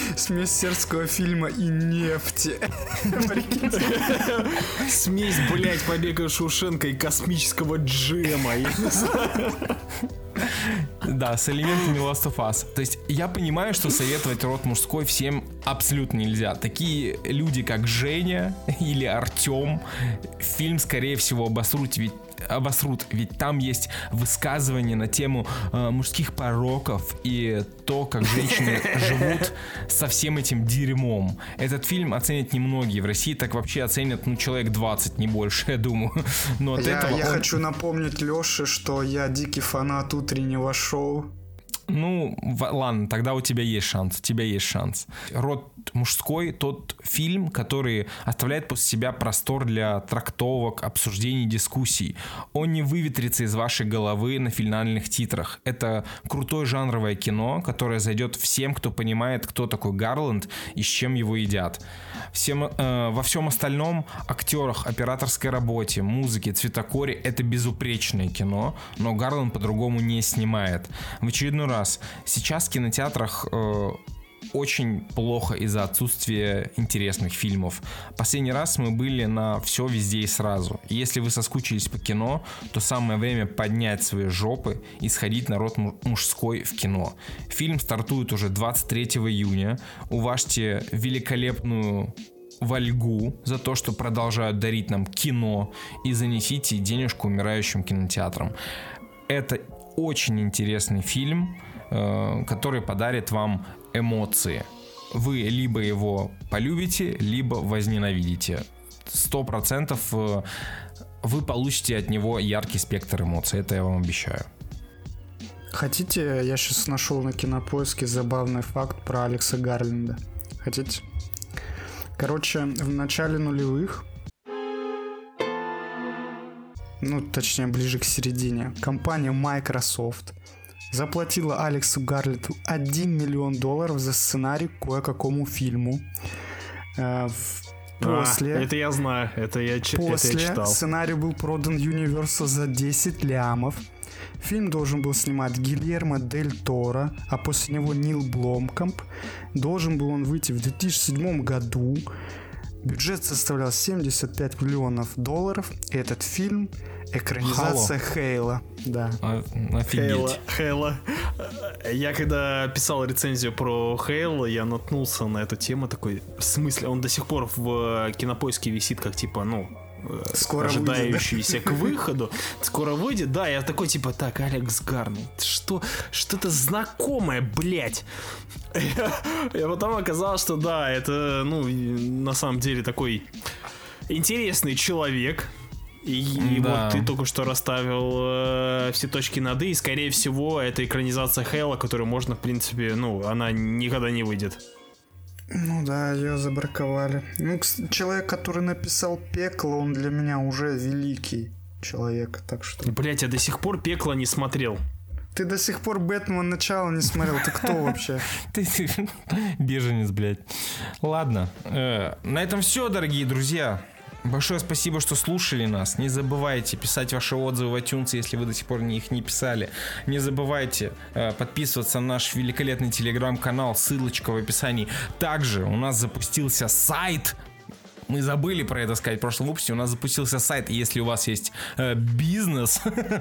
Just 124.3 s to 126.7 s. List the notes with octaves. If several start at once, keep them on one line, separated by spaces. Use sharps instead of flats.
C4 G#4 A4 G#5
E3 B3 F4 A4 C5 A5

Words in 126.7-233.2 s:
ну точнее ближе к середине, компания Microsoft заплатила Алексу Гарленду 1 миллион долларов за сценарий к кое-какому фильму. Э, в- После... А, это я знаю, это я, чи- это я После читал. сценарий был продан Universal за 10 лямов. Фильм должен был снимать Гильермо Дель Торо, а после него Нил Бломкамп. Должен был он выйти в 2007 году. Бюджет составлял 75 миллионов долларов. Этот фильм экранизация Хейла. Да. А, Офигеть. Хейла, Хейла. Я когда писал рецензию про Хейла, я наткнулся на эту тему такой, в смысле, он до сих пор в кинопоиске висит как типа, ну, э, Скоро ожидающийся к выходу. Скоро выйдет, да, я такой типа, так, Алекс Гарнет, что, что-то знакомое, блядь. И потом оказалось, что да, это, ну, на самом деле такой интересный человек. И, и Да. вот ты только что расставил э, все точки над «и», и, скорее всего, это экранизация Хейла, которую можно, в принципе, ну, она никогда не выйдет. Ну да, ее забраковали. Ну, человек, который написал пекло, он для меня уже великий человек. Так что... Блять, я до сих пор пекло не смотрел. Ты до сих пор Бэтмен начало не смотрел. Ты кто вообще? Ты беженец, блядь. Ладно. э, на этом все, дорогие друзья. Большое спасибо, что слушали нас. Не забывайте писать ваши отзывы в iTunes, если вы до сих пор их не писали. Не забывайте э, подписываться на наш великолепный телеграм-канал. Ссылочка в описании. Также у нас запустился сайт мы забыли про это сказать в прошлом выпуске. У нас запустился сайт, если у вас есть э, бизнес,